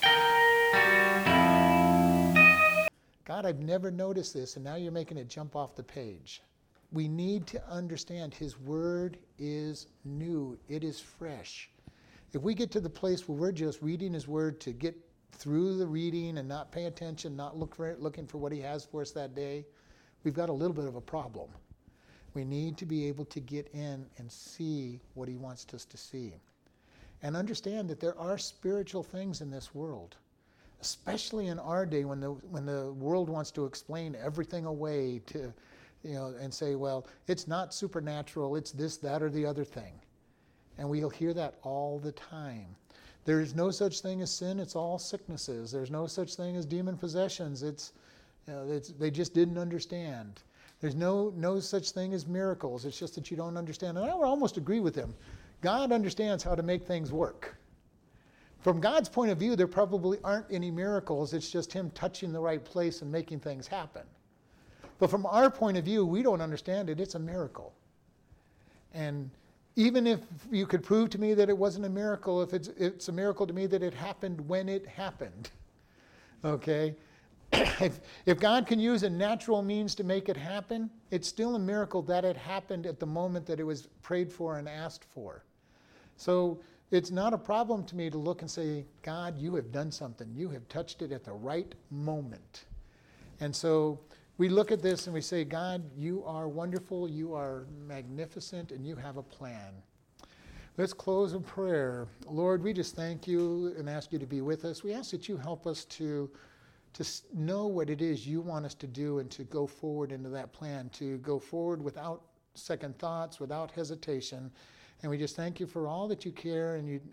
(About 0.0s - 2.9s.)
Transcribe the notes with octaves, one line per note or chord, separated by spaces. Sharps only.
A#4 G5
G3 F#4
F2 E4
D#5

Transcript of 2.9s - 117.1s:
God, I've never noticed this, and now you're making it jump off the page. We need to understand His Word is new, it is fresh. If we get to the place where we're just reading His Word to get through the reading and not pay attention, not look for it, looking for what He has for us that day, we've got a little bit of a problem. We need to be able to get in and see what He wants us to see. And understand that there are spiritual things in this world, especially in our day when the, when the world wants to explain everything away to, you know, and say, well, it's not supernatural, it's this, that, or the other thing. And we'll hear that all the time. There is no such thing as sin, it's all sicknesses. There's no such thing as demon possessions, it's, you know, it's, they just didn't understand. There's no, no such thing as miracles. It's just that you don't understand. And I would almost agree with him. God understands how to make things work. From God's point of view, there probably aren't any miracles. It's just Him touching the right place and making things happen. But from our point of view, we don't understand it. It's a miracle. And even if you could prove to me that it wasn't a miracle, if it's, it's a miracle to me that it happened when it happened, okay? if, if God can use a natural means to make it happen, it's still a miracle that it happened at the moment that it was prayed for and asked for. So it's not a problem to me to look and say, God, you have done something. You have touched it at the right moment. And so we look at this and we say, God, you are wonderful, you are magnificent, and you have a plan. Let's close in prayer. Lord, we just thank you and ask you to be with us. We ask that you help us to to know what it is you want us to do and to go forward into that plan, to go forward without second thoughts, without hesitation. And we just thank you for all that you care and you,